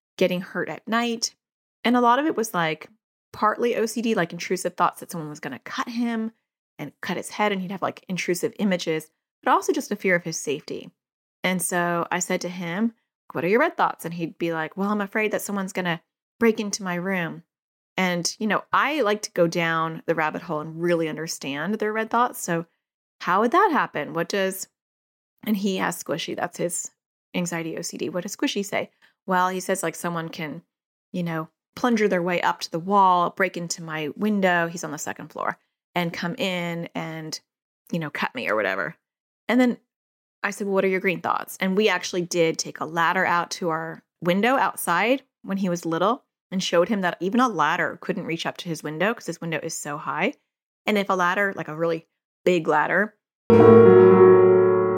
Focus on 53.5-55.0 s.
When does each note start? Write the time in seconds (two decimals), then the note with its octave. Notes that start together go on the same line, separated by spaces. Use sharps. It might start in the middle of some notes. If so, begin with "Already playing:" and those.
Already playing: A2 F#3 A#4
53.60 A2
53.86 F#3
54.11 F#3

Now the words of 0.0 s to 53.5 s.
getting hurt at night. And a lot of it was like partly OCD, like intrusive thoughts that someone was going to cut him and cut his head and he'd have like intrusive images, but also just a fear of his safety. And so I said to him, What are your red thoughts? And he'd be like, Well, I'm afraid that someone's going to break into my room. And, you know, I like to go down the rabbit hole and really understand their red thoughts. So, how would that happen? What does, and he has squishy, that's his anxiety OCD. What does squishy say? Well, he says like someone can, you know, plunger their way up to the wall, break into my window. He's on the second floor and come in and, you know, cut me or whatever. And then I said, well, What are your green thoughts? And we actually did take a ladder out to our window outside when he was little and showed him that even a ladder couldn't reach up to his window because his window is so high. And if a ladder, like a really big ladder,